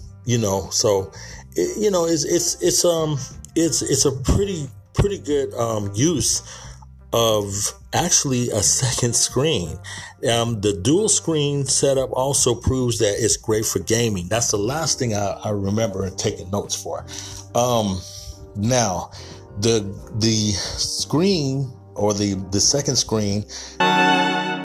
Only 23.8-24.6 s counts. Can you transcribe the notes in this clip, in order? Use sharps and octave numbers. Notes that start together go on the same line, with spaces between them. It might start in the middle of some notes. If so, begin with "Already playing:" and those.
Already playing: D#3 F#3 C#4 F#5 A5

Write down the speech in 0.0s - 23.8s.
you know, so, you know, it's, it's, it's, um, it's, it's a pretty, pretty good, um, use of actually a second screen. Um, the dual screen setup also proves that it's great for gaming. That's the last thing I, I remember taking notes for. Um, now, the the screen or the the second screen